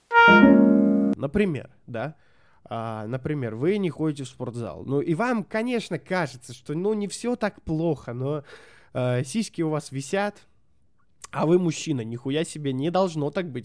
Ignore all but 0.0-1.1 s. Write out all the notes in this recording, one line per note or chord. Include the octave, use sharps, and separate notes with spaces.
A#4
F3 G#3
A#3 C#4